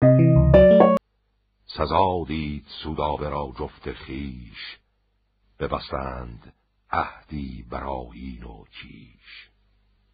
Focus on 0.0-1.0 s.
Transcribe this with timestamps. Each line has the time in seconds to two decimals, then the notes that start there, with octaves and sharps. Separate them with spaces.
0.02 C3 D#5
0.19 E3
0.36 C#2
0.54 F#3 D5
0.71 A3
0.80 C#5